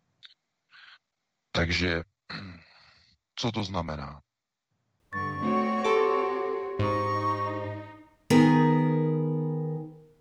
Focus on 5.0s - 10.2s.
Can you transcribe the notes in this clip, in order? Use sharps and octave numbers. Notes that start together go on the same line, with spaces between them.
G2 D3 C#6 A6
A3 C4 F#4 C#5
G4 A4 C6 D6
G#2 D#4 C#6
D#3 B3 G#4 A#4